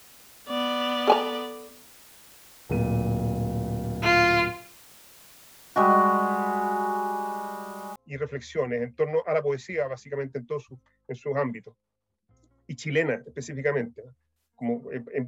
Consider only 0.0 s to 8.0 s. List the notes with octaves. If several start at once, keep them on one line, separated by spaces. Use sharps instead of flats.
B3 D5
A4 G#5 A#5
D1 A#2 D#7
F4
G3 G#3 F#4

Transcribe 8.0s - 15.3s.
y reflexiones en torno a la poesía, básicamente en todos sus, en sus ámbitos, y chilena específicamente, como,